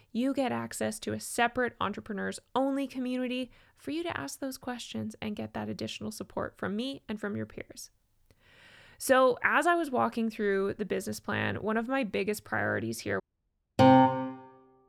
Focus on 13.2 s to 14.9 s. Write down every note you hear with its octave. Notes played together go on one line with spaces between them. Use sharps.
C3